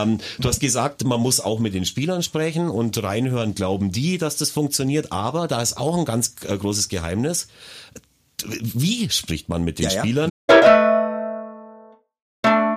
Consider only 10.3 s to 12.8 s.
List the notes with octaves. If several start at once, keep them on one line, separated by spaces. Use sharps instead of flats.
E4 G4 A#4 B4 C#5 E5
A3 B4 D#5 E5
A3 D4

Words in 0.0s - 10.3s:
Ähm, du hast gesagt, man muss auch mit den Spielern sprechen und reinhören, glauben die, dass das funktioniert. Aber da ist auch ein ganz äh, großes Geheimnis wie spricht man mit den Ja, ja, Spielern?